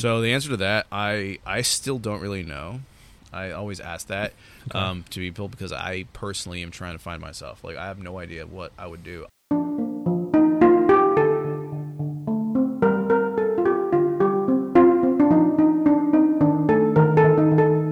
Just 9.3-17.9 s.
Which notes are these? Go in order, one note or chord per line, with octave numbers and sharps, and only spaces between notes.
F3 D4
A#3
F3
A#3 D#4
A#3 F4
A#3 G4
D3 A4
D3
D3
D3
A3
C4
G3 A#4
C4 A#4
G3 A4
F4
C4 G4
D3 F4
G3 G4
C4
C4 F4
C4
D4
F3 D#4
F3 D#4
C4 D4
C4 D#4
D#3 D4
A3 A4
D#3 A#4
A4
D#3
D#4
D#3
A4